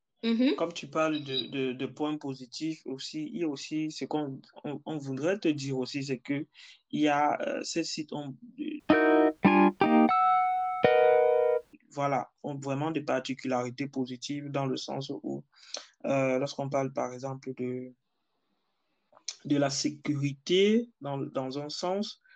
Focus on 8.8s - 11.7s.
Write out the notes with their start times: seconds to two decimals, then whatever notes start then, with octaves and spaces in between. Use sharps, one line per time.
8.90 D#4 E4 F#4 A#4 G6
9.45 G3 D4 F4 G#5
9.81 A#3 D#4 G4
10.09 F#5 E6
10.84 A#4 B4 D#5 F#5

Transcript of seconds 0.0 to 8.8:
mhm, comme tu parles de, de, de points positifs aussi, il y a aussi ce qu'on on, on voudrait te dire aussi, c'est que il y a euh, ces sites ont, euh,